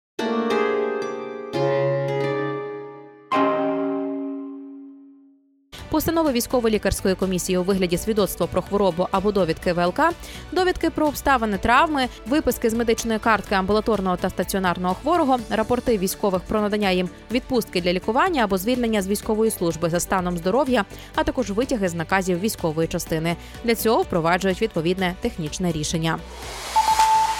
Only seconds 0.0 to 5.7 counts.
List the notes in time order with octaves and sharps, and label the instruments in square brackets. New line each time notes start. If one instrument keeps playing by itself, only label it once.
[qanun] A3 A#3 D4 F#5
G4 G#4 C5 G#5
D6
C#3 F4 C6
G#4
D#4 D5
[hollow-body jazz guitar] C#4 G4 D#5 G5 C6